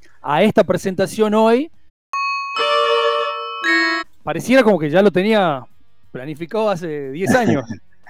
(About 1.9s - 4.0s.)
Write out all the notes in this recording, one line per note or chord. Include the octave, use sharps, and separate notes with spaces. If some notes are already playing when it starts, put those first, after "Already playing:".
C#6
A#4 D5 E6
E4 F4 G#6 A#6 C#7